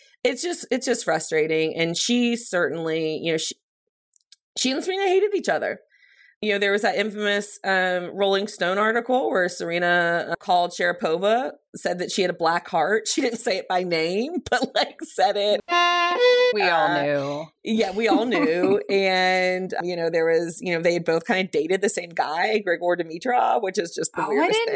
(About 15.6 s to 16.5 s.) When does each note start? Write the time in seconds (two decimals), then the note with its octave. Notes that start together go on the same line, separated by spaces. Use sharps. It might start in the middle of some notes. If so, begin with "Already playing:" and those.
15.70 F4
16.18 B4